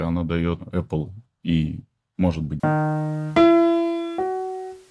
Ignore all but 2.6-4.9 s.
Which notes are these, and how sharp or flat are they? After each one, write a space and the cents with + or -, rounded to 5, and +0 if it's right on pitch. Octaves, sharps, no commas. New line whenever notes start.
D#3 -25
E4 +35
F#4 +20